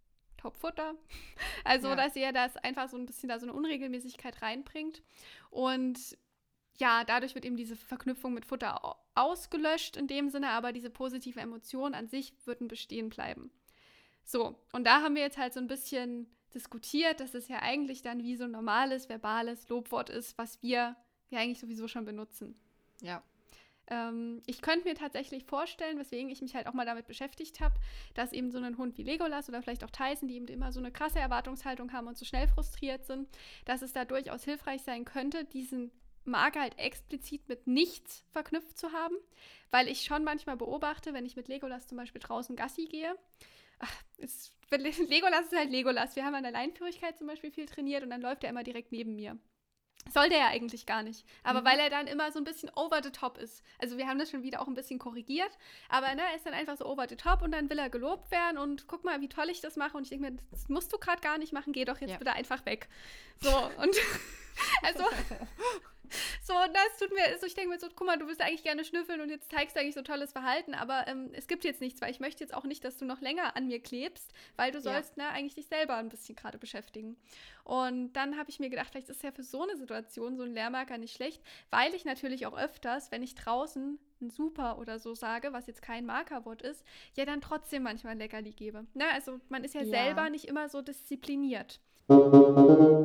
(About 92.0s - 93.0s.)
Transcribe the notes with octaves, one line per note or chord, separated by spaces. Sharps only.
C#3
C#3
C#3
D#3
D#3